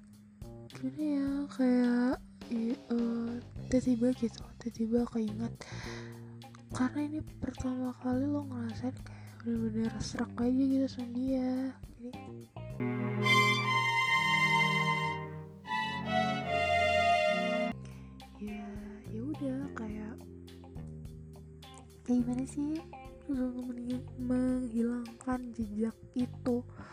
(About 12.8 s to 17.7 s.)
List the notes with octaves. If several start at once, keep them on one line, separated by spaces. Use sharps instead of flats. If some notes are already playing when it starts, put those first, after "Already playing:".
Already playing: B2 G#3
C6 D6
A#5 C6
F#2 D#3 G3
F2 C#3 F#3 A3 A5 B5
E5 F#5
D#5 F5
B2 F#3 A3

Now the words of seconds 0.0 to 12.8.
gimana ya? Kayak uh, tiba-tiba gitu tiba-tiba keinget karena ini pertama kali lo ngerasain kayak bener-bener serak aja gitu sama dia. Jadi